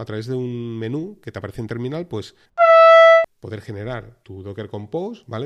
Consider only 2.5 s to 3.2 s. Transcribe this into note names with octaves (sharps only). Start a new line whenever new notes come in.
E5